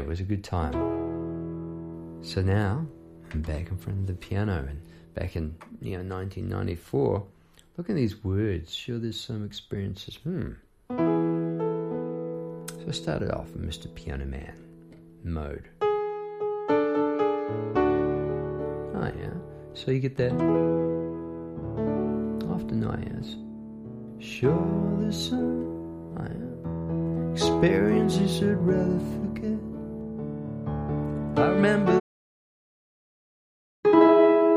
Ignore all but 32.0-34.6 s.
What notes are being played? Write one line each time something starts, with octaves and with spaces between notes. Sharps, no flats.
G#4
E4
E5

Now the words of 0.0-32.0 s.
it was a good time. So now I'm back in front of the piano and back in you know 1994. Look at these words. Sure, there's some experiences. Hmm. So I started off in Mr. Piano Man mode. Oh yeah. So you get that often I ask. Sure there's some I am. Experiences I'd rather. I remember